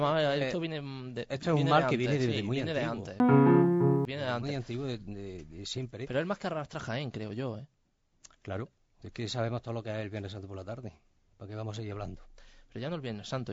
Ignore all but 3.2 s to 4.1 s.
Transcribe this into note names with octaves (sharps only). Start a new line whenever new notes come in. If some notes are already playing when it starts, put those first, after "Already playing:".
Already playing: B3
C#3
F3
F3
C#3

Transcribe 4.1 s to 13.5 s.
Viene de antes. Muy antiguo de, siempre. Pero es más que arrastra Jaén, creo yo. ¿eh? Claro, es que sabemos todo lo que es el Viernes Santo por la tarde. ¿Para qué vamos a seguir hablando? pero ya no el Santo.